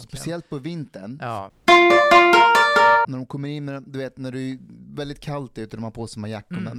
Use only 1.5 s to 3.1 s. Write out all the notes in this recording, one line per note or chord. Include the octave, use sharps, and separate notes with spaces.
F4
D5
F4
A#4
D5
A#4